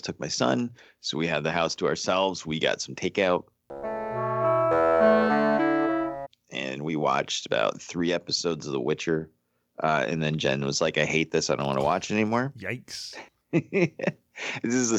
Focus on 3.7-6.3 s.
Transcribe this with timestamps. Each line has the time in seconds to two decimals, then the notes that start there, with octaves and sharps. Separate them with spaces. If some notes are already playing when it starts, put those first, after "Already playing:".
Already playing: C#2
3.83 A3
4.12 B2
4.42 E4
4.71 E2
4.99 A3
5.29 D3
5.58 E4
5.88 C#3